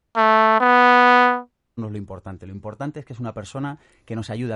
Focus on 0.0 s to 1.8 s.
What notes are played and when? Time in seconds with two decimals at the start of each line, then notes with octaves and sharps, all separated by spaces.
0.17 A3
0.60 B3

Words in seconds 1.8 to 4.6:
no es lo importante. Lo importante es que es una persona que nos ayuda